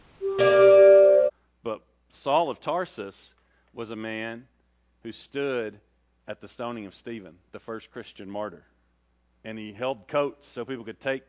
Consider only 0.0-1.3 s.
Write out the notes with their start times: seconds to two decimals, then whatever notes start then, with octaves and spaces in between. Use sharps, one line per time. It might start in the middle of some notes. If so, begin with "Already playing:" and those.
0.22 G4
0.39 A#3 D5
1.03 C5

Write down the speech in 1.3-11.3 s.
But Saul of Tarsus was a man who stood at the stoning of Stephen, the first Christian martyr and he held coats so people could take.